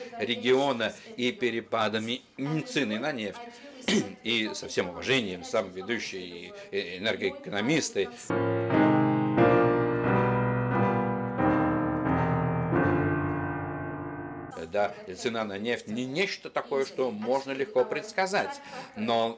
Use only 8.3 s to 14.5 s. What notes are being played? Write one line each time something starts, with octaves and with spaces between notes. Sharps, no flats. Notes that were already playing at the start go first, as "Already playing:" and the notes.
Already playing: A2 F3 A#3 C#4
C3 D#3 G#3
B1 A#2 F3 A#3 D4
B1 B2 G3 B3
A#2 G3 B3
E1 D#2 D#3 G3 C4
E1 E2 C3
G1 F#2 D3 F3